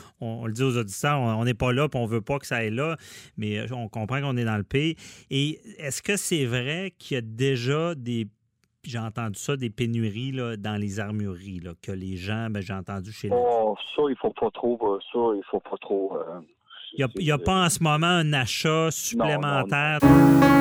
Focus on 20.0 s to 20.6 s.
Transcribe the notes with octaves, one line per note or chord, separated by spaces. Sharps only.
C#2 C#3 E3 C#4
C#4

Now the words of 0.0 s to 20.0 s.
on, on le dit aux auditeurs, on on n'est pas là, puis on veut pas que ça aille là, mais euh, on comprend qu'on est dans le pays. Et est-ce que c'est vrai qu'il y a déjà des j'ai entendu ça, des pénuries là, dans les armureries, là, que les gens, ben, j'ai entendu chez les Oh, ça, il faut pas trop, euh, ça, il faut pas trop. euh, Il n'y a, c'est- pas en ce moment un achat Non, non, supplémentaire